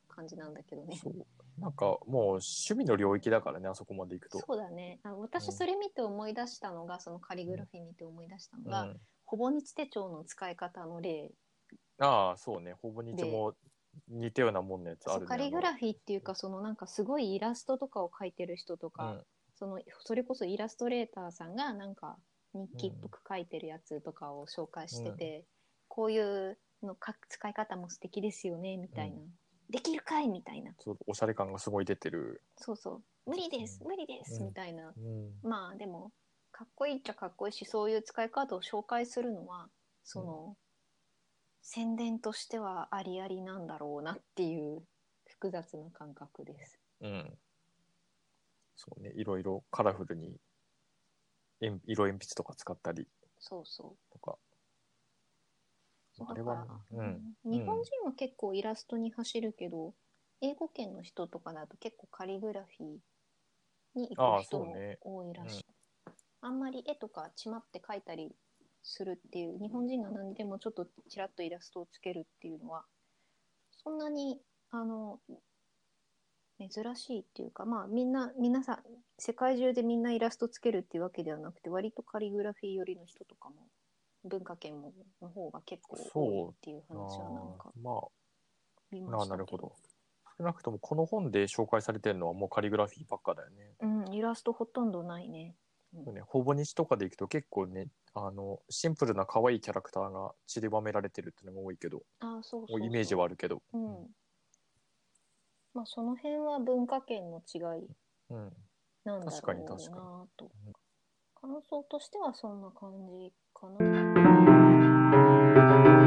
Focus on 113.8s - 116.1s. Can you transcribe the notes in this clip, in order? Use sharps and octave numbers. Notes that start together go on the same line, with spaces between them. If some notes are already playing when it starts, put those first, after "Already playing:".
Already playing: F3 A3
F3
D#3 F#3
C3 D#3
C#3
C3
C#3
C3 D#3